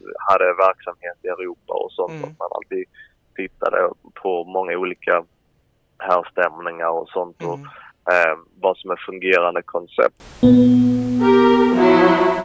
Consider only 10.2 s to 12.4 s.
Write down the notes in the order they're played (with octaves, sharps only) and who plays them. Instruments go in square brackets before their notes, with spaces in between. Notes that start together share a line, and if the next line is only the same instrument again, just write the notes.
[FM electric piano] A#2 B3
[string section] G4 A#4
F3 F#3 E4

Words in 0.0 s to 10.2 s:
hade verksamhet i Europa och sånt. Mm. Att man alltid tittade på många olika härstämningar och sånt. Och, Mm. eh, vad som är fungerande koncept.